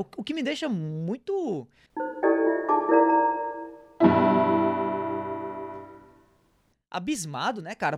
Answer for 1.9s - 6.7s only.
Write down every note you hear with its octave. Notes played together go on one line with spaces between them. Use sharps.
D#4 C5
E4 G4 A4 D5 D#5 G5
F4 E5
D#4 G#4 G#5 A5 D6
E4 A#4 C5 D5 F5 A#5
A#5
G2 B2 E4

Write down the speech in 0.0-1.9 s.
O, o que me deixa muito